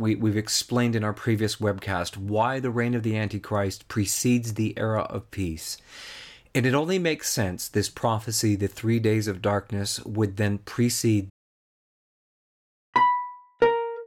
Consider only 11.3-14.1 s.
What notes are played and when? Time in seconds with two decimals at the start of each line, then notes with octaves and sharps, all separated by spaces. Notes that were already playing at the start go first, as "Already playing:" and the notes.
12.96 B5
13.62 A#4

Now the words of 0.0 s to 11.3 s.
We we've explained in our previous webcast why the reign of the Antichrist precedes the era of peace. And it only makes sense, this prophecy, the three days of darkness, would then precede